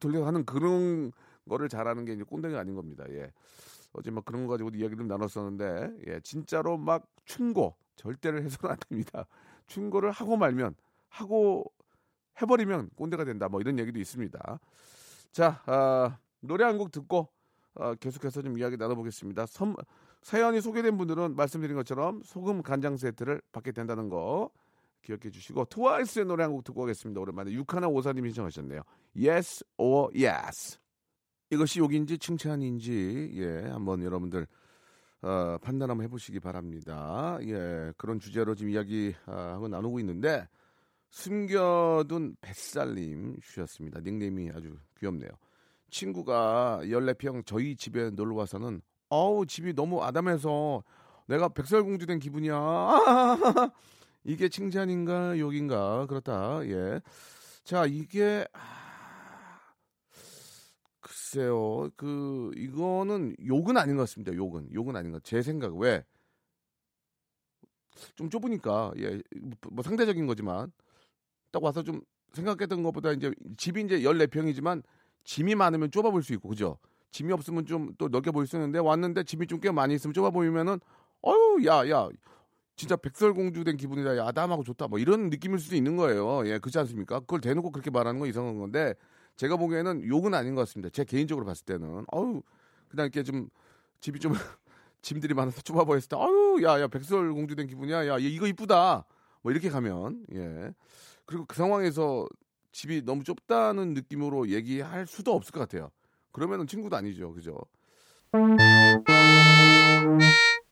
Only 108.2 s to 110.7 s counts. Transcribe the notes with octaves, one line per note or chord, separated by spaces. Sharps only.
A3
A2 A5
D#3 A4
A#4